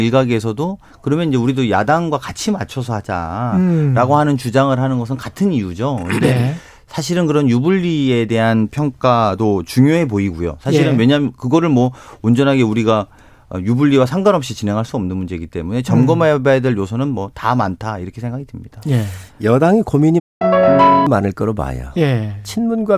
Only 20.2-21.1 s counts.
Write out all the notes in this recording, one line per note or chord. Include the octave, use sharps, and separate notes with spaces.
F#3 E5
C#5
E5
C#3
B5